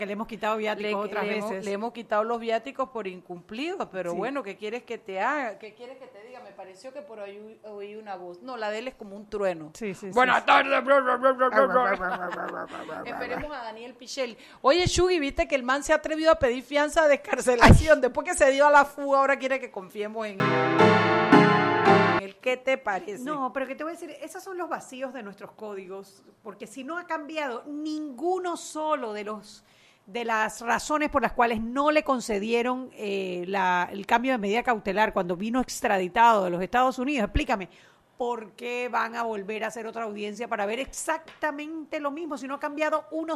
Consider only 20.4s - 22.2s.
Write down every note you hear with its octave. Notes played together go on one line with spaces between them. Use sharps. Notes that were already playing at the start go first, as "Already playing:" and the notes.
Already playing: C3 E3 G#3 G4
A2 F3 G#3 A4
D3 F3 G#3 G#4
A2 F3 G#3 G4